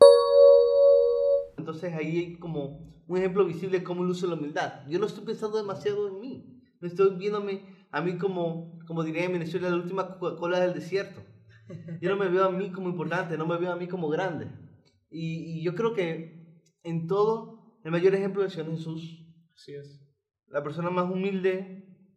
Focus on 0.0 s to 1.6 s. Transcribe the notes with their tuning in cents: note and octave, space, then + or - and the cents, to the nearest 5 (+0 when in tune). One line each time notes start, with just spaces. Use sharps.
A#4 +40 C#5 +20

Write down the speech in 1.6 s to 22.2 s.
Entonces ahí hay como un ejemplo visible de cómo luce la humildad. Yo no estoy pensando demasiado en mí, no estoy viéndome a mí como, como diría en Venezuela, la última Coca-Cola del desierto. Yo no me veo a mí como importante, no me veo a mí como grande. Y, y yo creo que en todo, el mayor ejemplo es Jesús. Así es. La persona más humilde